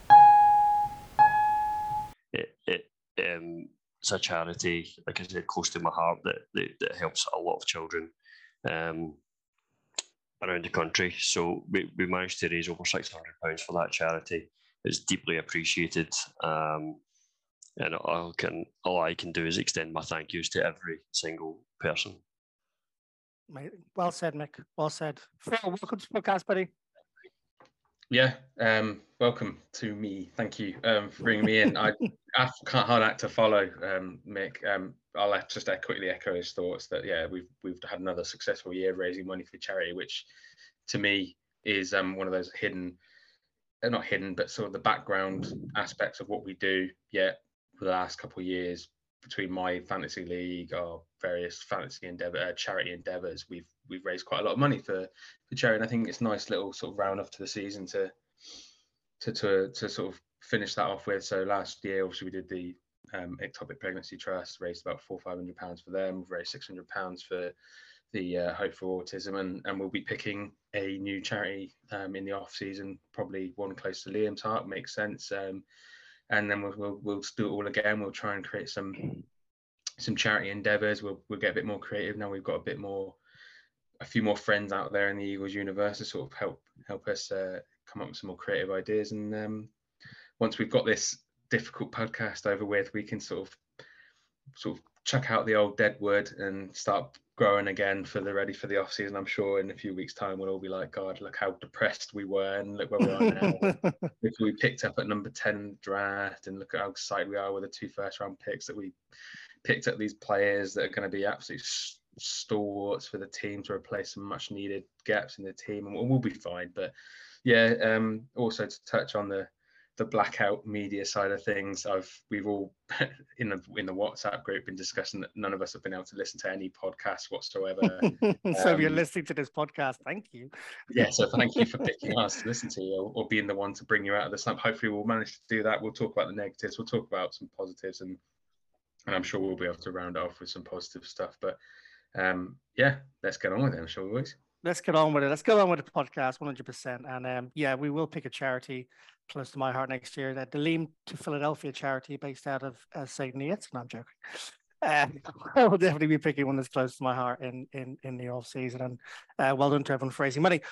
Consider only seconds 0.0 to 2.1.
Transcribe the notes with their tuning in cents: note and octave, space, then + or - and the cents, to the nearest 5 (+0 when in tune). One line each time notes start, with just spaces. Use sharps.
G#5 +0
G#5 +30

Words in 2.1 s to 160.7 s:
it, it um, it's a charity, like I said, close to my heart that that, that helps a lot of children um, around the country. So we, we managed to raise over six hundred pounds for that charity. It's deeply appreciated. Um, and all can all I can do is extend my thank yous to every single person. Well said, Mick. Well said. Phil, welcome to the podcast, buddy. Yeah, um, welcome to me. Thank you um, for bringing me in. I, I can't hard act to follow um, Mick. Um, I'll just quickly echo his thoughts that yeah, we've we've had another successful year raising money for charity, which to me is um, one of those hidden, uh, not hidden, but sort of the background aspects of what we do. Yet for the last couple of years, between my fantasy league, our various fantasy endeavor, uh, charity endeavors, we've we've raised quite a lot of money for for charity. And I think it's nice little sort of round off to the season to to to to sort of finish that off with. So last year, obviously, we did the um, ectopic pregnancy trust, raised about four five hundred pounds for them. We've raised six hundred pounds for the uh, Hope for Autism, and, and we'll be picking a new charity um, in the off season, probably one close to Liam's heart. Makes sense. Um, and then we'll, we'll, we'll do it all again. We'll try and create some some charity endeavors. We'll we'll get a bit more creative now. We've got a bit more, a few more friends out there in the Eagles universe to sort of help help us uh, come up with some more creative ideas. And um, once we've got this difficult podcast over with, we can sort of sort of chuck out the old dead wood and start growing again for the ready for the off season. I'm sure in a few weeks' time we'll all be like, God, look how depressed we were, and look where we are now. if we picked up at number ten draft, and look at how excited we are with the two first round picks that we picked up these players that are going to be absolute stalwarts for the team to replace some much needed gaps in the team, and we'll be fine. But yeah, um, also to touch on the the blackout media side of things, I've we've all in the in the WhatsApp group been discussing that none of us have been able to listen to any podcast whatsoever. so um, you're listening to this podcast, thank you. yeah, so thank you for picking us to listen to or, or, being the one to bring you out of the slump. Hopefully, we'll manage to do that. We'll talk about the negatives. We'll talk about some positives, and and I'm sure we'll be able to round off with some positive stuff. But um, yeah, let's get on with it, shall we? Boys? Let's get on with it. Let's go on with the podcast 100%. And um, yeah, we will pick a charity close to my heart next year. That the Lean to Philadelphia charity based out of uh, St. Neots. No, I'm joking. Um, I will definitely be picking one that's close to my heart in in, in the off season. And uh, well done to everyone for raising money.